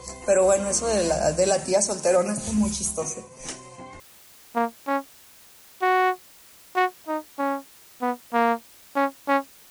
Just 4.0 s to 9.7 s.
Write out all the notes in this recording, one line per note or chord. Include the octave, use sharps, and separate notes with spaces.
A#3
C#4
F#4
F#4
D#4
C#4
B3
A#3
C#4
C#4